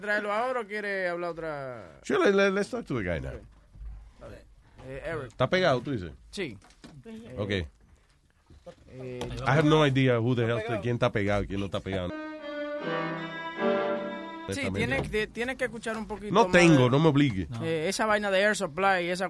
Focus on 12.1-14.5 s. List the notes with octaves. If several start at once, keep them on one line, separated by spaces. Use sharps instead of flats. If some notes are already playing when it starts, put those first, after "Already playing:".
Already playing: D#4
D4
E3 G3 C4 D#4
E4
D3 G3 A#3 D4
E4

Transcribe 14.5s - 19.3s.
Sí, honestamente. tienes que, tienes que escuchar un poquito No más tengo, de- no me obligue. eh, esa vaina de Air Supply y esa